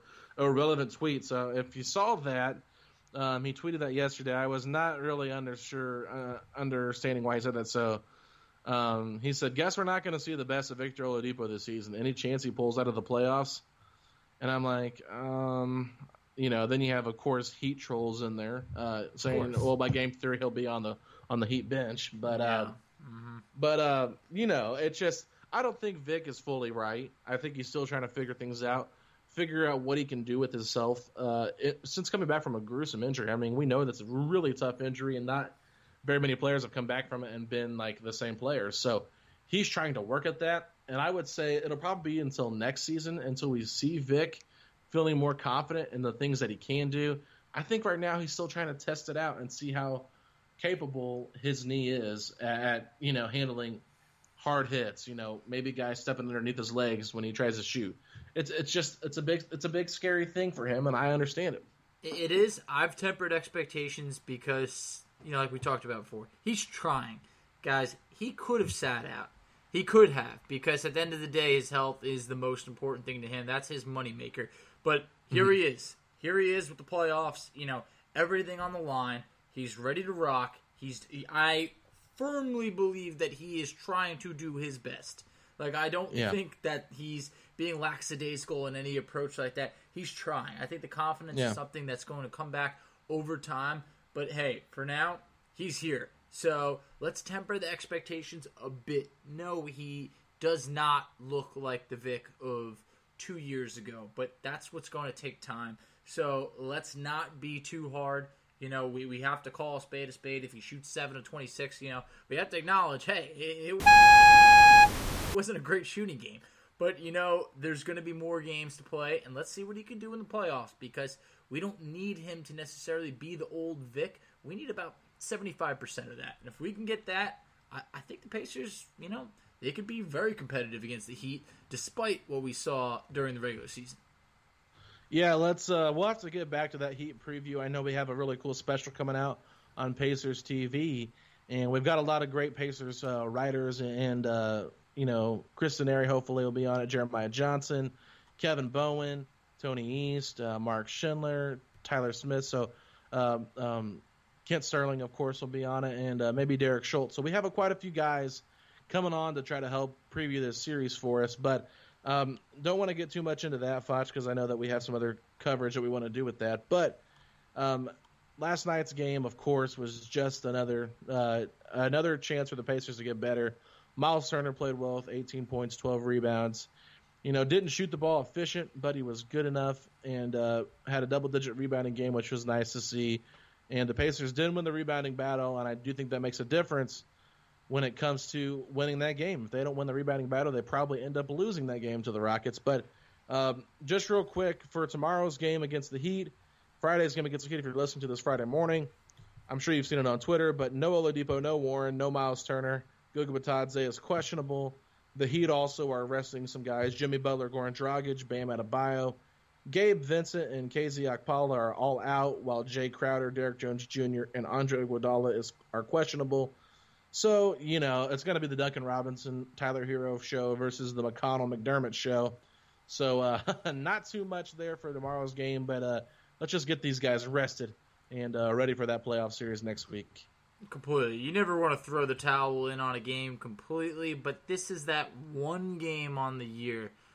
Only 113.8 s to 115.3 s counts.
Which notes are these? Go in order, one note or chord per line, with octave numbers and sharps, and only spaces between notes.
G#5